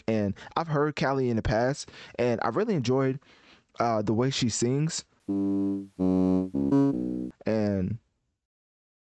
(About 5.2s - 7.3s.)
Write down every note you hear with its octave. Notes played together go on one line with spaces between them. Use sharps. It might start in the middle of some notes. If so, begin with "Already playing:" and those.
G2
F#2
C#2
C#3
B1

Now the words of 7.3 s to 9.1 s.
And